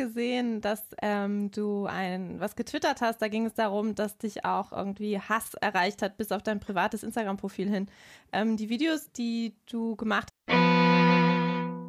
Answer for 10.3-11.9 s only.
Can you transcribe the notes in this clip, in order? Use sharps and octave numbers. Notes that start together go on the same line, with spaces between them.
F3 B3